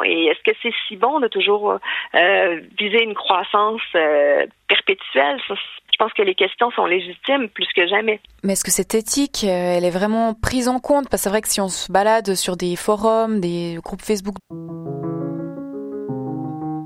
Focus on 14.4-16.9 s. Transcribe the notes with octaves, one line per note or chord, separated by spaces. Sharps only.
E3
E3
C#3
E3
C#4
C#4
C#4
G#3
G#3
C3
D#3
D#3
D#3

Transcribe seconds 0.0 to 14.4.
Et est-ce que c'est si bon de toujours euh, viser une croissance euh, perpétuelle? je pense que les questions sont légitimes plus que jamais. Mais est-ce que cette éthique, euh, elle est vraiment prise en compte? Parce que c'est vrai que si on se balade sur des forums, des groupes Facebook